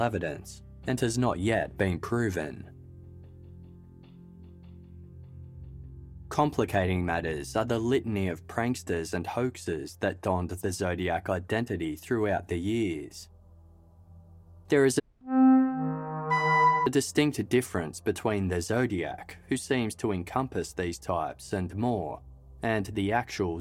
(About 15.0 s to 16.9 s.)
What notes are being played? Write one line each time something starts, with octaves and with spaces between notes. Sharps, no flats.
C4
D#3
B5